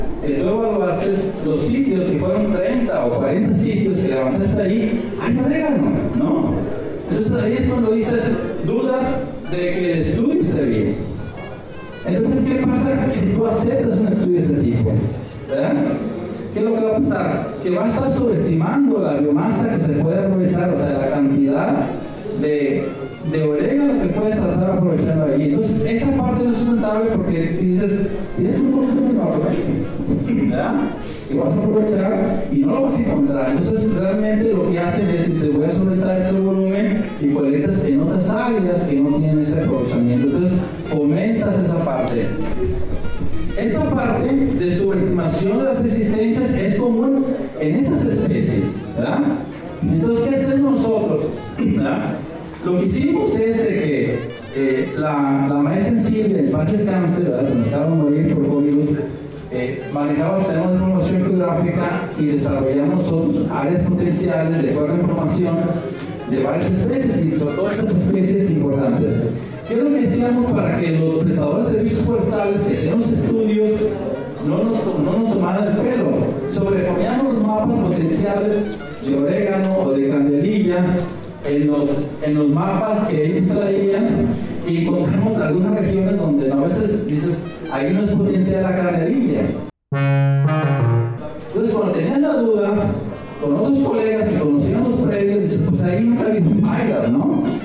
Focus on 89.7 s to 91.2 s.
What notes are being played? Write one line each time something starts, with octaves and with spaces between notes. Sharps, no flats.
C#3
D#3
C#3
A#2